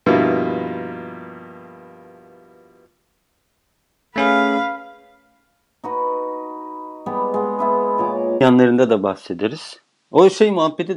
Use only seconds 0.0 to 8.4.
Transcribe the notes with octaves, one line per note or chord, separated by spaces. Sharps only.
G2 B2 F3 A#3 E4 F4
A3 C#4 G#4 B4 F5
D#4 F#4 B4
G3 G#3 B3 G4
G#3 B3
B3 E4 B4
A#2 C#5 D#5 D6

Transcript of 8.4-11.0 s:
yanlarında da bahsederiz. O şey muhabbeti